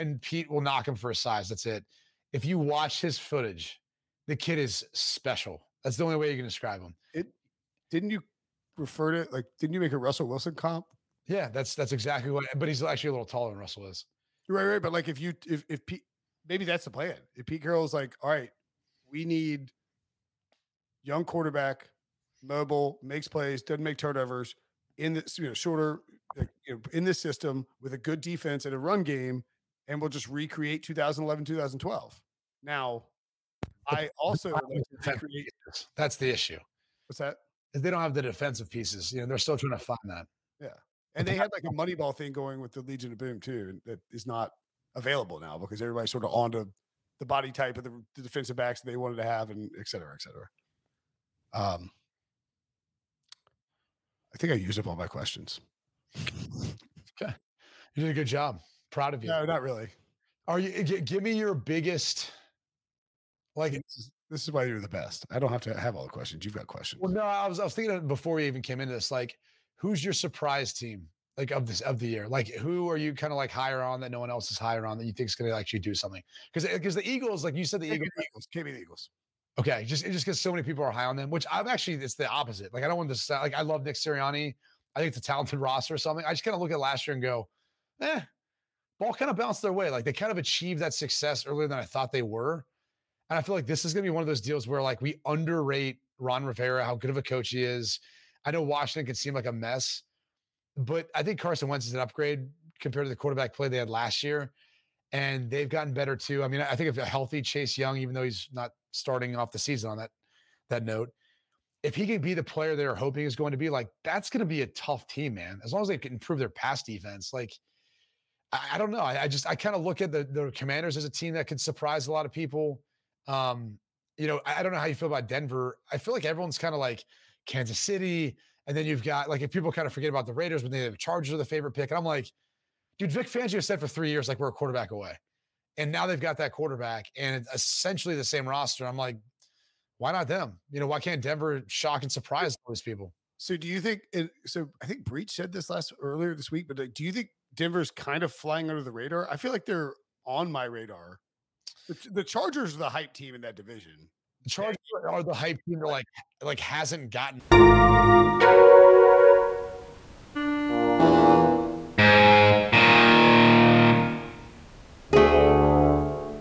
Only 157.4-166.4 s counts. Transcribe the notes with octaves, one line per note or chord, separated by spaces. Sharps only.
G#1 A2 F4 A#5 D6 A#6
F#4 A#4 B4 C#5
D4
A#2
E2 E3
G#2
A#2 D#3
D2 A3 G#4